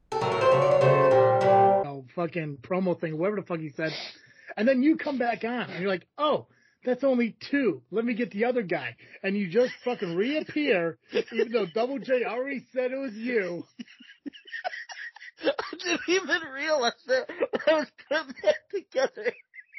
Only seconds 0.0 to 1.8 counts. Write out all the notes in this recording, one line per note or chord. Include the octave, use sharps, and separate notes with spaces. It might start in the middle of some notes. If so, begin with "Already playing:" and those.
A4
A2 F#3 A3 A#4
A#4
C5
C#3 F#3 A3 C#5
D5
C#5
C#3 F#3 A3 C5
A#2 G3
A#2 G3